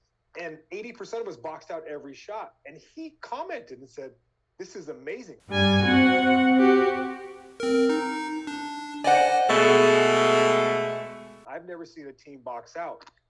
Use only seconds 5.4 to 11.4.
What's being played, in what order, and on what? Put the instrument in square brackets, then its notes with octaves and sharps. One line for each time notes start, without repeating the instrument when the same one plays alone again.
[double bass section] G2 [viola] G3 G#5
[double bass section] C4 [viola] F#4 F#5
[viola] F#4 G4
[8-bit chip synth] C4 A#4
D#4
D4
[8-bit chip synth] C5 D#5 G#5 [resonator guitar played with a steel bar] D5 F#5
[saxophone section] B2 G#3 A3